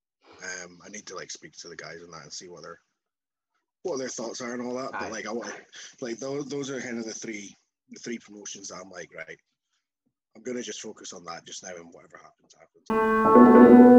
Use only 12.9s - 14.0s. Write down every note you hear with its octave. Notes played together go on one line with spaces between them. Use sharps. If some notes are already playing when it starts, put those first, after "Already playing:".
Already playing: A3
A3
B3
A3
B3
B3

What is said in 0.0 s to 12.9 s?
Um, I need to like speak to the guys on that and see what their what their thoughts are and all that. Aye. But like, I want like those those are kind of the three the three promotions that I'm like, right. I'm gonna just focus on that just now, and whatever happens, happens.